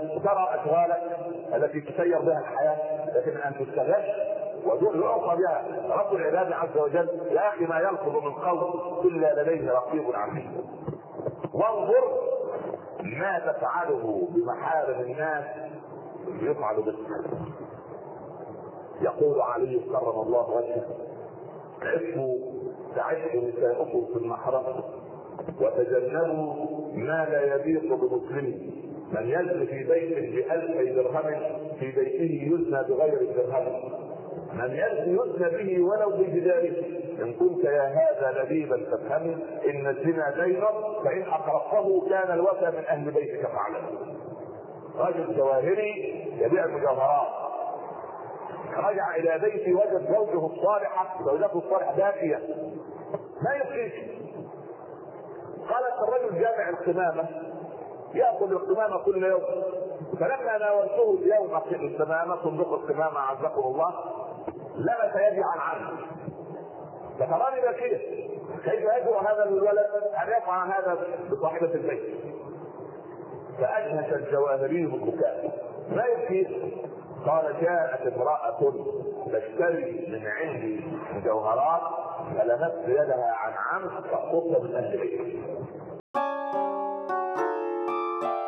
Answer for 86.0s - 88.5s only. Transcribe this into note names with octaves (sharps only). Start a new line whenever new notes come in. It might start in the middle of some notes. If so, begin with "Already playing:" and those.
C#4 D5 G#5 A5
G3 C#4
F#4
D#4 F4 A4 G#5
D6 D#6
D5 E5 F5 G5